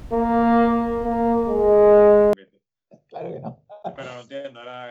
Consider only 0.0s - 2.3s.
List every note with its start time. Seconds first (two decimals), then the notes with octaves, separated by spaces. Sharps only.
0.12 A#3
1.03 A#3
1.49 G#3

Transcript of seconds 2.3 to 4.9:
Beatty. Claro que no. Pero lo entiendo, era,